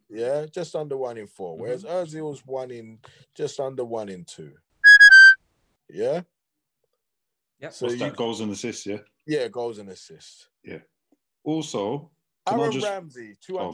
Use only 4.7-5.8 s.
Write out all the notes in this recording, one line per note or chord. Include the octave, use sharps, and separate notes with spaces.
G#6
G#6
G6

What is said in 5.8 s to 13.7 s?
Yeah. Yep. So What's you, that? Goals and assists, yeah. yeah, goals and assists. Yeah. Also, can I Aaron just- Ramsey, Oh, go on.